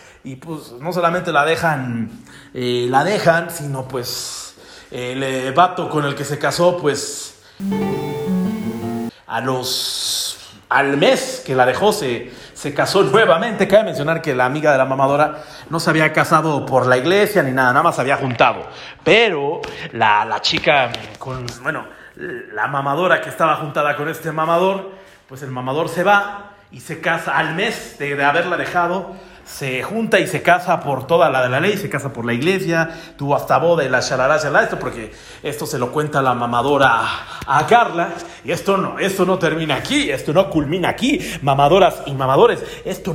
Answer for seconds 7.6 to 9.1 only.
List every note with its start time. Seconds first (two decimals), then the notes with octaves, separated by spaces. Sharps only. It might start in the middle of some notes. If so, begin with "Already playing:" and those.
Already playing: G3
7.71 D3 A4
7.81 G4
7.90 C3 A4
8.08 C3
8.26 F#3
8.45 A3
8.63 A#2
8.82 A#2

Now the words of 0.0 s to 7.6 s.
y pues no solamente la dejan, eh, la dejan, sino pues el vato con el que se casó, pues